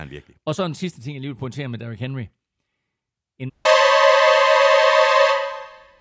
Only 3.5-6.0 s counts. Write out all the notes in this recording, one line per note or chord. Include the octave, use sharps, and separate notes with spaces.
C5 C#5 D#5 A5 B5 C6